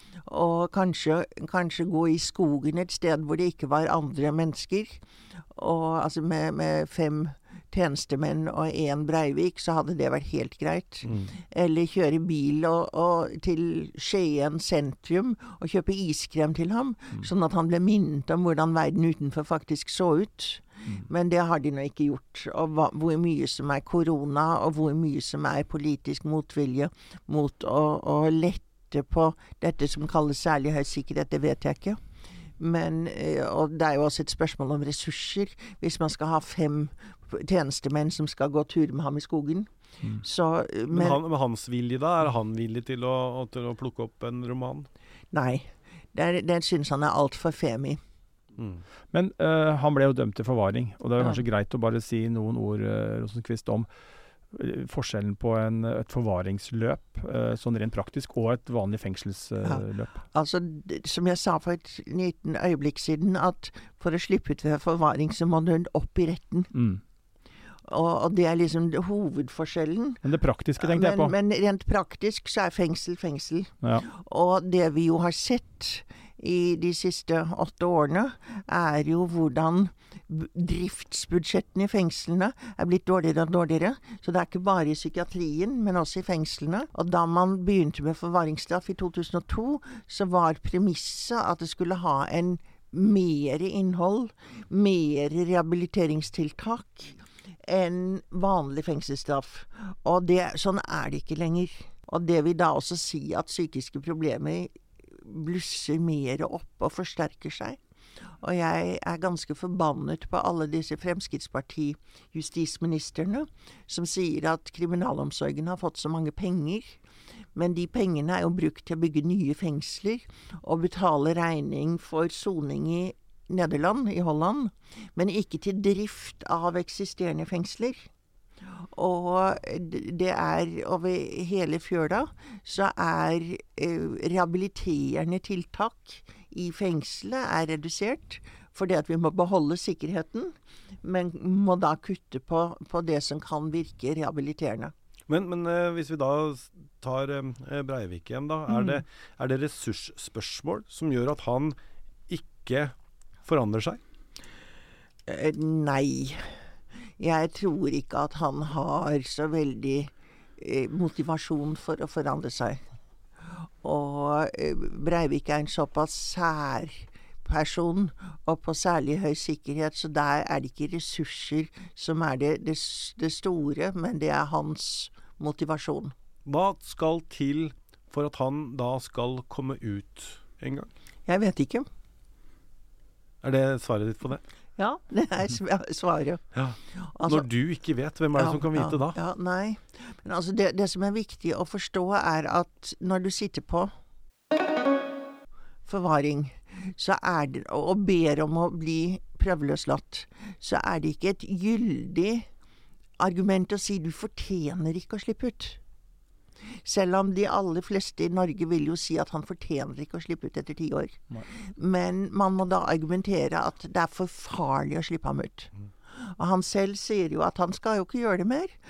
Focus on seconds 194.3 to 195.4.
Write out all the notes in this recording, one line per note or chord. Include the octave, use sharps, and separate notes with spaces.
D#4
F#4
D#4
B3
C#4